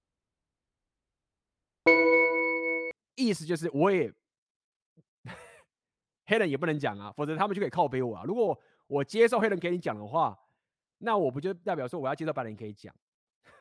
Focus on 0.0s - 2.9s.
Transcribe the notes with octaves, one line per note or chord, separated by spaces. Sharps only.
E4 B4 C#7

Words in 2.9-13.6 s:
意思就是我也黑人也不能讲啊，否则他们就可以靠背我啊。如果我接受黑人给你讲的话，那我不就代表说我要接受白人可以讲？